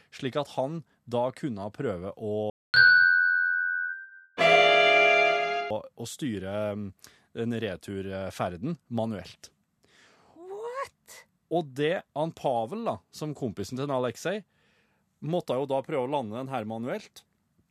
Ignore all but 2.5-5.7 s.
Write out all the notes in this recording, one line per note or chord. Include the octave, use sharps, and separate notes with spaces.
F#6 G6
A#2 E3 G#4 D5 E5 F5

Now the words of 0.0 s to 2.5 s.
slik at han da kunne prøve å,